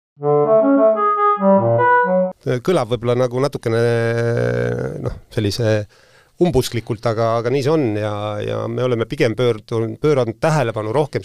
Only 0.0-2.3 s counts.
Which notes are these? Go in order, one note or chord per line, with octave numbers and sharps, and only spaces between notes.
D3
A3
C#4
A3
G#4
G#4
G3
A#2
B4
F#3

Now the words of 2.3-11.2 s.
kõlab võib-olla nagu natukene noh, sellise umbusklikult, aga, aga nii see on ja, ja me oleme pigem pöördunud, pööranud tähelepanu rohkem